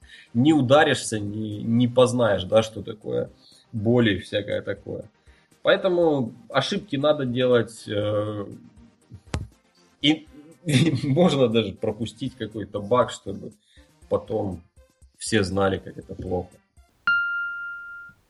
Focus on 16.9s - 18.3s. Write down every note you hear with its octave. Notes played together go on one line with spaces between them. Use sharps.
F6